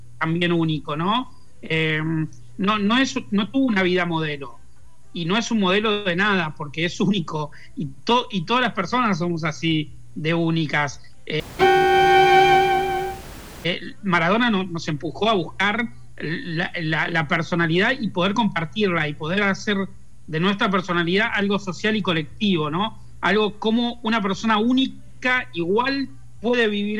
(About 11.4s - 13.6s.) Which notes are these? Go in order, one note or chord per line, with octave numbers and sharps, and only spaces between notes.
F#4 G5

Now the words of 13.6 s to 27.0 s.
Maradona nos empujó a buscar la, personalidad y poder compartirla y poder hacer de nuestra personalidad algo social y colectivo, ¿no? Algo como una persona única igual puede vivir